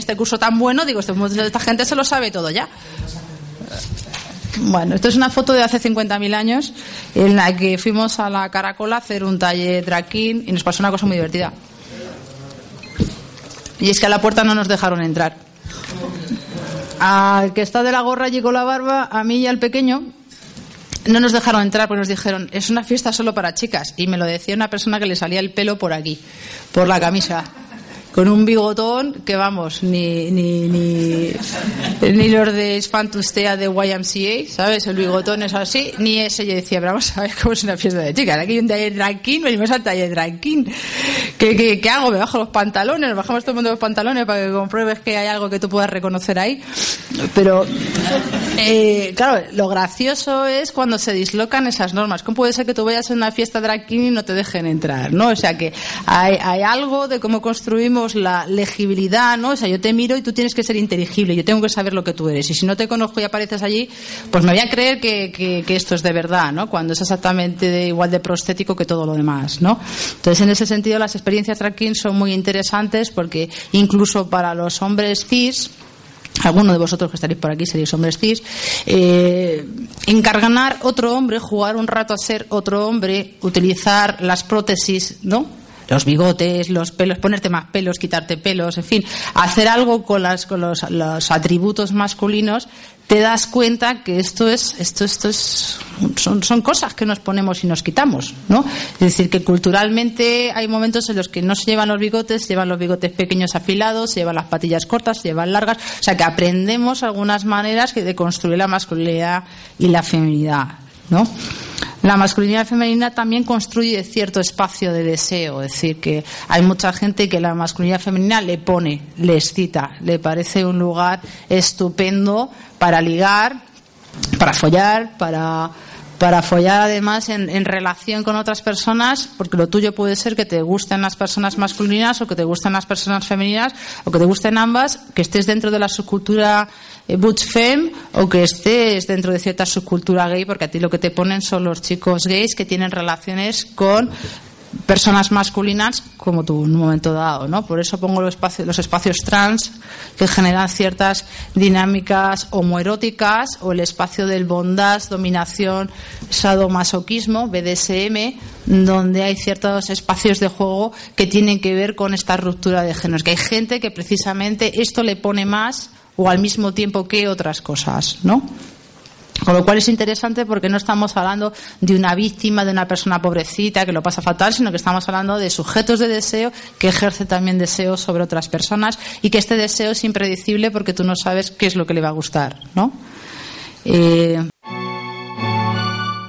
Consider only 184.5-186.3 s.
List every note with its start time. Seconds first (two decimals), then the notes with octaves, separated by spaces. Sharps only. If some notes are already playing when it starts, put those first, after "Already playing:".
184.65 B2 F#3 A5 C#6
185.37 A2 F#3 A5 C#6
185.74 D6 F#6